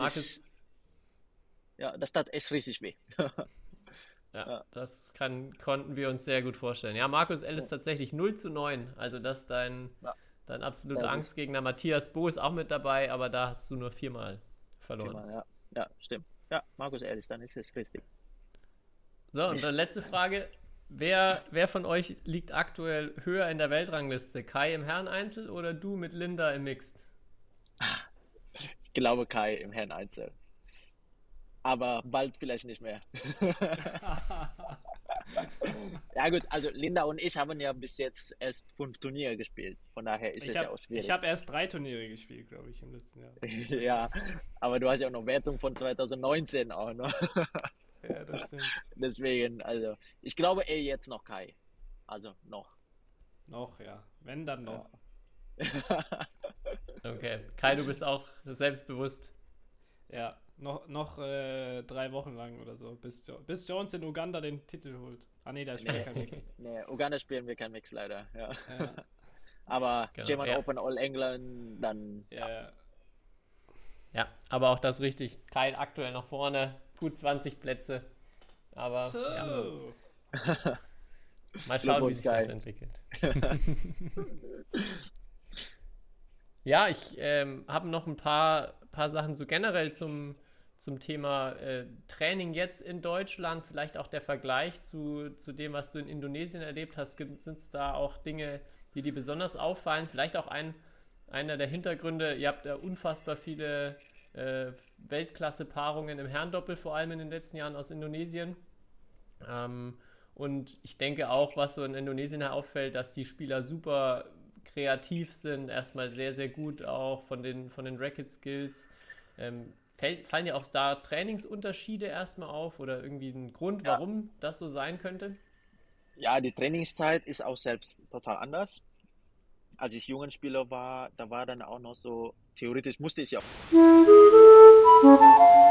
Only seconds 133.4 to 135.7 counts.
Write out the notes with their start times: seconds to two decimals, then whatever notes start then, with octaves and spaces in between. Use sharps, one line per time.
133.72 E4
134.07 G#4
134.32 A4
134.85 B5
135.02 C#4
135.20 A5
135.39 F5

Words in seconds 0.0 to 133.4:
Markus, Ja, das tat echt richtig weh. ja, Ja. das kann, konnten wir uns sehr gut vorstellen. Ja, Markus ist tatsächlich 0 zu 9, also das ist dein, Ja. dein absoluter Angstgegner. Matthias Bo ist auch mit dabei, aber da hast du nur viermal verloren. Ja, ja, stimmt. Ja, Markus Ellis, dann ist es richtig. So, und dann letzte Frage. Wer, wer von euch liegt aktuell höher in der Weltrangliste? Kai im Herreneinzel oder du mit Linda im Mixed? Ich glaube Kai im Herrn Einzel. Aber bald vielleicht nicht mehr. ja gut, also Linda und ich haben ja bis jetzt erst fünf Turniere gespielt. Von daher ist es Ich ja habe auch schwierig. hab erst drei Turniere gespielt, glaube ich, im letzten Jahr. ja, aber du hast ja auch noch Wertung von 2019 auch noch. Ja, das stimmt. Deswegen, also ich glaube eh jetzt noch Kai. Also noch. Noch, ja. Wenn, dann noch. Okay. Kai, du bist auch selbstbewusst. Ja, noch, noch äh, drei Wochen lang oder so, bis, jo bis Jones in Uganda den Titel holt. Ah nee, da spielt kein Mix. Nee, Uganda spielen wir kein Mix leider. Ja. Ja, Aber Genau, German ja. Open All England, dann ja, ja. Ja, aber auch das richtig. Kai aktuell noch vorne. Gut 20 Plätze. Aber So. ja, mal schauen, wie sich das entwickelt. ja, ich ähm, habe noch ein paar, paar Sachen so generell zum, zum Thema äh, Training jetzt in Deutschland. Vielleicht auch der Vergleich zu, zu dem, was du in Indonesien erlebt hast. Sind es da auch Dinge, die dir besonders auffallen? Vielleicht auch ein, einer der Hintergründe, ihr habt ja unfassbar viele äh, Weltklasse-Paarungen im Herrendoppel, vor allem in den letzten Jahren aus Indonesien. Ähm, und ich denke auch, was so in Indonesien auffällt, dass die Spieler super kreativ sind, erstmal sehr, sehr gut auch von den, von den Racket-Skills. Ähm, fallen dir auch da Trainingsunterschiede erstmal auf oder irgendwie ein Grund, Ja. warum das so sein könnte? Ja, die Trainingszeit ist auch selbst total anders. Als ich junger Spieler war, da war dann auch noch so, theoretisch musste ich ja